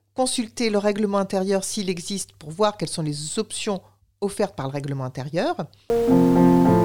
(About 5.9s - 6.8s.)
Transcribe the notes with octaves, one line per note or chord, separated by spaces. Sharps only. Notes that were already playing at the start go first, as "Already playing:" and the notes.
Already playing: A#3
C3 F3
C3 F3
A2 F3